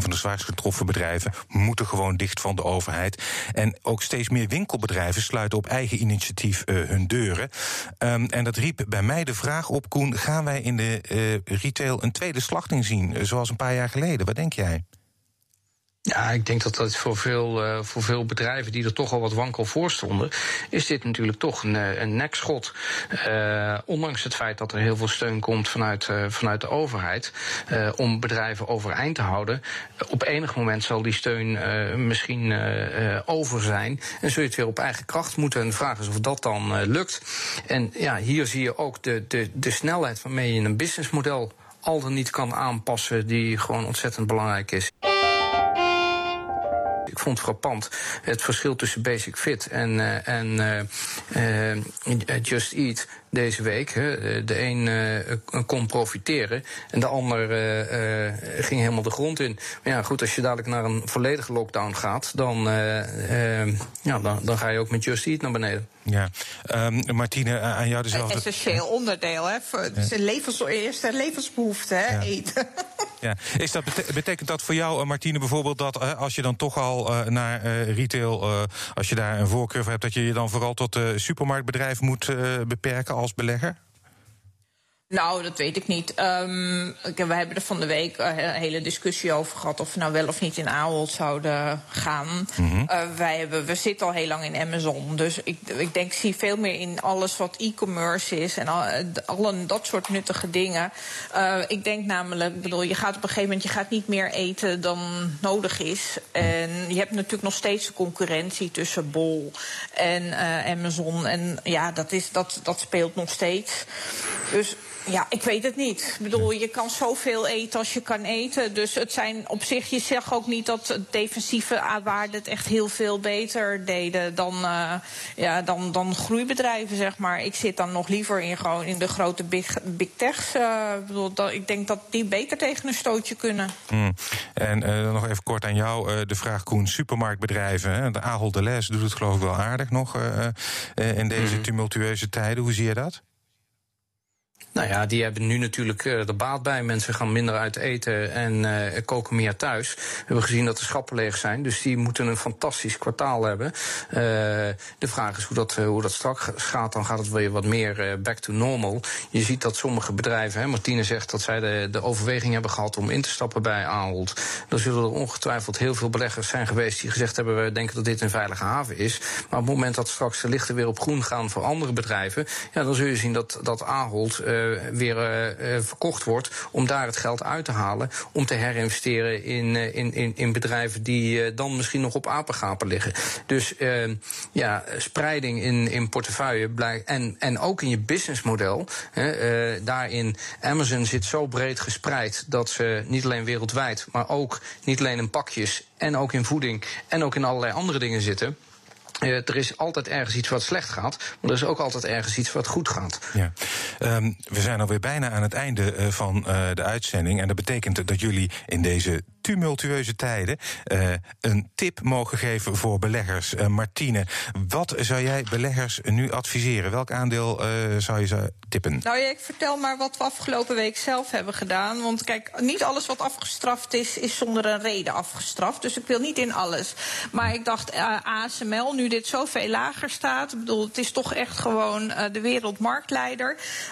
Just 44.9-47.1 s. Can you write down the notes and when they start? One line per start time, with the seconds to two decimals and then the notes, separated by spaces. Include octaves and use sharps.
45.04 G4 D5
45.23 F5
45.40 A5
45.53 F5
45.59 G5
45.77 F4
46.49 G5
46.57 F5
46.64 D5
46.72 F5
46.85 G5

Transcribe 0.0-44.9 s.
van de zwaarst getroffen bedrijven, moeten gewoon dicht van de overheid. En ook steeds meer winkelbedrijven sluiten op eigen initiatief hun deuren. Um, en dat riep bij mij de vraag op, Koen, gaan wij in de retail een tweede slachting zien, zoals een paar jaar geleden? Wat denk jij? Ja, ik denk dat dat voor veel, uh, voor veel bedrijven die er toch al wat wankel voor stonden, is dit natuurlijk toch een, eh, een nekschot. Uh, ondanks het feit dat er heel veel steun komt vanuit, vanuit de overheid om bedrijven overeind te houden. op enig moment zal die steun misschien over zijn. En zul je het weer op eigen kracht moeten. En de vraag is of dat dan lukt. En ja, hier zie je ook de, de, de snelheid waarmee je een businessmodel al dan niet kan aanpassen, die gewoon ontzettend belangrijk is.